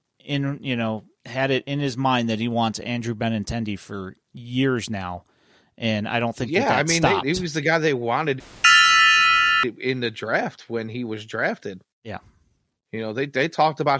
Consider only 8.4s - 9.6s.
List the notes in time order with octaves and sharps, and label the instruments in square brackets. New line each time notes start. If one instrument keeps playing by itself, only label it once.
[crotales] E6 F6 A6 B6 D#7 F7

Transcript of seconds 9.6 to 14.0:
in the draft when he was drafted. Yeah. You know, they they talked about